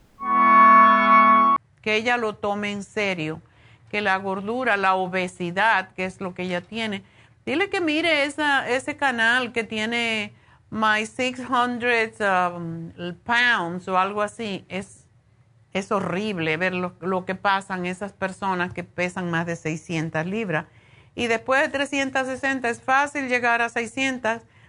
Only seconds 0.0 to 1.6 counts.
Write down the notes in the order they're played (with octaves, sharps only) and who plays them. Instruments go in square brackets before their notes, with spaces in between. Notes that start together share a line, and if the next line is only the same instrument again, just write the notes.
[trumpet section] G#3 B3 E4 C#6